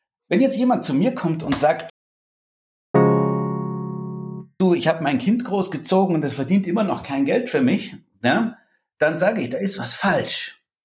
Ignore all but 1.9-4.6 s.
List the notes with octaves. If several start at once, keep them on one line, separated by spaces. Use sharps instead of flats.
C#3 F3 G#3 F#4 A#5 C#6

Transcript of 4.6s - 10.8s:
du, ich habe mein Kind großgezogen und es verdient immer noch kein Geld für mich, ja, dann sage ich, da ist was falsch.